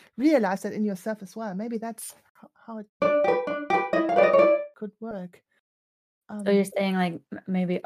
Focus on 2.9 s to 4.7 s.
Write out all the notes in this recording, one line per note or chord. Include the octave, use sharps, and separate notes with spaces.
D4 D5
G4 B4
D4
G4 B4
E4 D#5
F5
G4 B4 D5
D#5
C#5
E4 D5